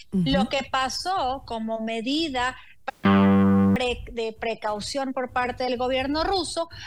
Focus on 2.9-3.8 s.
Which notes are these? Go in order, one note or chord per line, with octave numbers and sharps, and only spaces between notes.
G2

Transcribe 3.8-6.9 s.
de precaución por parte del gobierno ruso